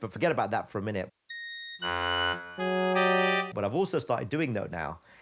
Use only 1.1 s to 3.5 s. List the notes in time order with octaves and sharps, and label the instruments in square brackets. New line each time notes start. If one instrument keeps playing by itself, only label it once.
[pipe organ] A#6
F2 F#6
[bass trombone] F#3 [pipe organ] G#4
[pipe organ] G4 D5 D#5